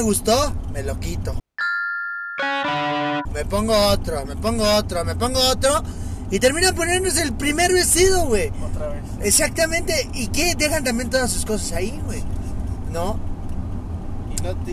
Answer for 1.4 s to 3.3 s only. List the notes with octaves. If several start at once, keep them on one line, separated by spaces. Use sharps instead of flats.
F6 G#6 A6
C#5 G#5 F#6
D4 F#5 B5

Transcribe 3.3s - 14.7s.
Me pongo otro, me pongo otro, me pongo otro. Y terminan poniéndose el primer vestido, güey. Otra vez. Exactamente. ¿Y qué? Dejan también todas sus cosas ahí, güey. ¿No? Y